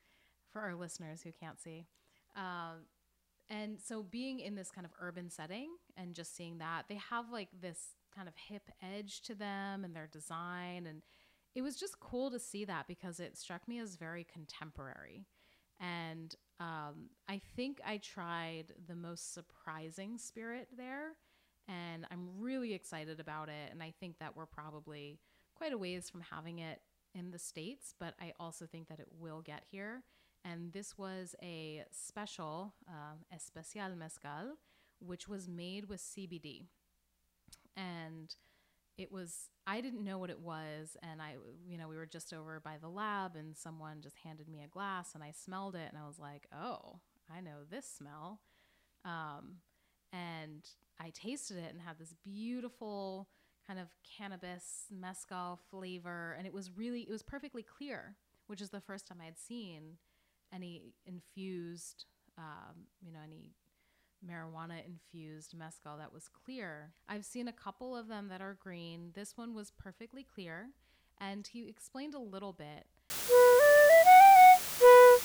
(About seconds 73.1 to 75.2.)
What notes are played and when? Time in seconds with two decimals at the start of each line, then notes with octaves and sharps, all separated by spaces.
73.30 B4
73.59 D5
73.89 E5
74.05 F#5
74.20 G5
74.35 F#5
74.81 B4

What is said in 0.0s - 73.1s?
for our listeners who can't see. Um, and so being in this kind of urban setting and just seeing that they have like this kind of hip edge to them and their design and it was just cool to see that because it struck me as very contemporary and um, i think i tried the most surprising spirit there and i'm really excited about it and i think that we're probably quite a ways from having it in the states but i also think that it will get here and this was a special, um, especial mezcal, which was made with CBD. And it was, I didn't know what it was. And I, you know, we were just over by the lab and someone just handed me a glass and I smelled it and I was like, oh, I know this smell. Um, and I tasted it and had this beautiful kind of cannabis mezcal flavor. And it was really, it was perfectly clear, which is the first time I had seen any infused, um, you know, any marijuana infused mezcal that was clear. I've seen a couple of them that are green. This one was perfectly clear, and he explained a little bit.